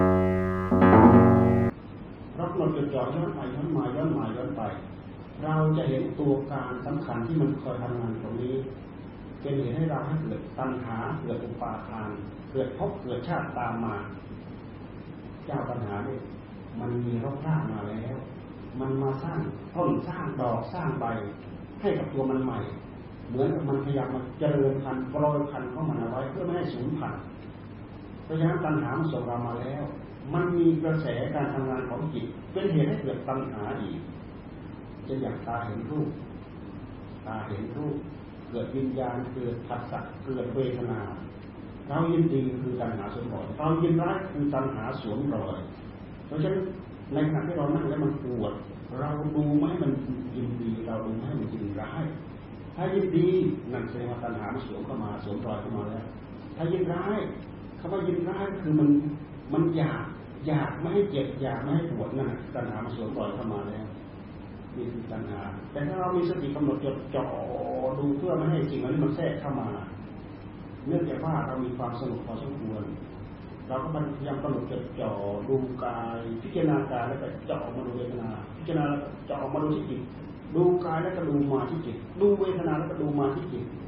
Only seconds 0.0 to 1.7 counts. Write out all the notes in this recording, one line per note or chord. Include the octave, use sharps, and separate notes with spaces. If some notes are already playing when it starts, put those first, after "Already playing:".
Already playing: F#2
F#2
F#2
F2 A2
F#2 A#2
F#2 A#2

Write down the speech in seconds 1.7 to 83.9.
รับเราจดจ่อย้อนไปย้อนมาย้อนมาย้อนไปเราจะเห็นตัวการสำคัญที่มันคอยทำงานตรงนี้เป็นเหตุให้เราให้เกิดตัณหาเกิดอุปาทานเกิดภพเกิดชาติตามมาเจ้าปัญหาเนี่ยมันมีรอบร่ามาแล้วมันมาสร้างต้นสร้างดอกสร้างใบให้กับตัวมันใหม่เหมือนกับมันพยายามมาเจริญพันธุ์โปรยพันธุ์ข้ามันเอาไว้เพื่อไม่ให้สูญพันธุ์เพราะฉะนั้นตัณหามส่งเรามาแล้วมันมีกระแสการทำงานของจิตเป็นเหตุให้เกิดตัณหาอีกจะอยากตาเห็นรูปตาเห็นรูปเกิดวิญญาณเกิดผัสสะเกิดเวทนาเรายินดีคือตัณหาสวมรอยเรายินร้ายคือตัณหาสวมรอยเพราะฉะนั้นในขณะที่เรานั่งแล้วมันปวดเราดูไม่ให้มันยินดีเราดูไม่ให้มันยินร้ายถ้ายินดีนั่นแสดงว่าตัณหาสวมเข้ามาสวมรอยเข้ามาแล้วถ้ายินร้ายคำว่ายินร้ายคือมันมันอยากอยากไม่ให้เจ็บอยากไม่ให้ปวดนั่นตัณหาสวมรอยเข้ามาแล้วนี่คือตัณหาแต่ถ้าเรามีสติกำหนดจดจ่อดูเพื่อไม่ให้สิ่งนั้นมันแทรกเข้ามาเนื่องจากว่าเรามีความสนุกพอสมควรเราก็พยายามกำหนดจดจ่อดูกายพิจารณากายแล้วก็เจาะมาดูเวทนา พิจารณาแล้วก็เจาะมาดูที่จิตดูกายแล้วก็ดูมาที่จิตดูเวทนาแล้วก็ดูมาที่จิต